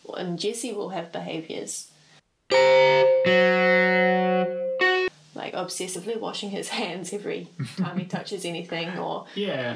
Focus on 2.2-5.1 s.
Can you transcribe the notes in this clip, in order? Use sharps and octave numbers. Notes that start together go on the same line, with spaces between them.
G4 C5 A#5
F#3
F#4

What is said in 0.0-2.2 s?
and Jesse will have behaviors